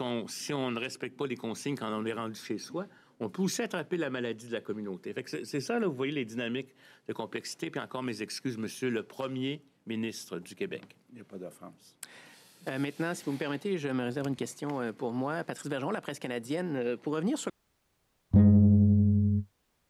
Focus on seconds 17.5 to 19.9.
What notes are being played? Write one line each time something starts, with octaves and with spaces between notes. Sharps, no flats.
G2 G#3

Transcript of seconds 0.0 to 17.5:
si on ne respecte pas les consignes quand on est rendu chez soi, on peut aussi attraper la maladie de la communauté. c'est ça, là, vous voyez les dynamiques de complexité. Puis encore mes excuses, Monsieur le Premier ministre du Québec. Il n'y a pas d'offense. Euh, maintenant, si vous me permettez, je me réserve une question euh, pour moi. Patrice Bergeron, la presse canadienne. Euh, pour revenir sur